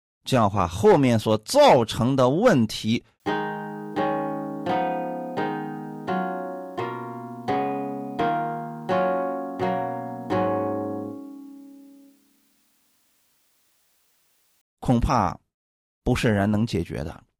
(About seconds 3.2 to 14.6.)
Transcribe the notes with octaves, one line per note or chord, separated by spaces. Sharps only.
D#3 G#3 D#4
D#3 G#3 C#4
F3 B3 D#4
D#3 G#3 D#4
F#3 C#4 F4
B2 A#3 F4
C#3 G#3 B3
D#3 A#3 F4
F#3 C#4 F4
B2 F#3 A#3
G#2 F#3 C#4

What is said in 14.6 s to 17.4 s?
恐怕不是人能解决的，